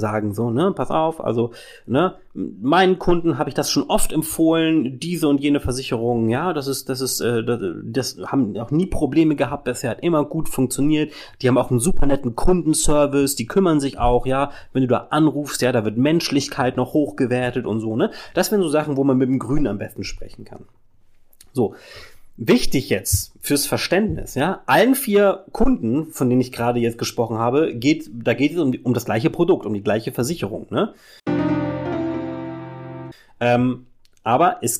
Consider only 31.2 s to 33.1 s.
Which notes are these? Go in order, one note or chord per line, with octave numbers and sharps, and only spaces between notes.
F2 C3 F3 D4
D#4
D4
F4
E4
E4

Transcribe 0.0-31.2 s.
sagen, so, ne, pass auf, also, ne, meinen Kunden habe ich das schon oft empfohlen, diese und jene Versicherungen, ja, das ist, das ist, äh, das, das haben auch nie Probleme gehabt, bisher hat immer gut funktioniert, die haben auch einen super netten Kundenservice, die kümmern sich auch, ja, wenn du da anrufst, ja, da wird Menschlichkeit noch hochgewertet und so, ne, das wären so Sachen, wo man mit dem Grünen am besten sprechen kann. So, Wichtig jetzt fürs Verständnis, ja, allen vier Kunden, von denen ich gerade jetzt gesprochen habe, geht, da geht es um, um das gleiche Produkt, um die gleiche Versicherung, ne?